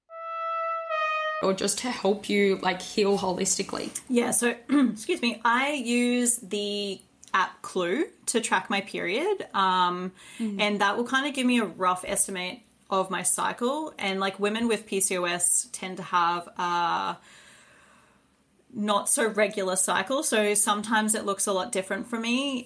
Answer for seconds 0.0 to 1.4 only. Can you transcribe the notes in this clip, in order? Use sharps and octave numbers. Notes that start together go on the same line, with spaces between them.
E5
D#5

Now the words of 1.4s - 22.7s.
or just to help you like heal holistically? Yeah, so excuse me, I use the app Clue to track my period, um, mm-hmm. and that will kind of give me a rough estimate of my cycle. And like women with PCOS tend to have a not so regular cycle, so sometimes it looks a lot different for me.